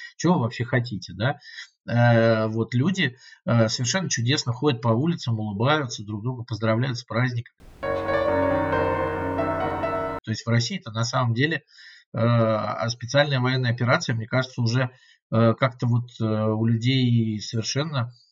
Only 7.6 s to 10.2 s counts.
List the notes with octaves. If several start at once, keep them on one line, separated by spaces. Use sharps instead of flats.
F#1 C#5
F#1 C#5
D5
F#2
C#5
D#3
F#1 C5
F#1 C5
F#2
D#3 E5
F#1 F#5
F#1 E5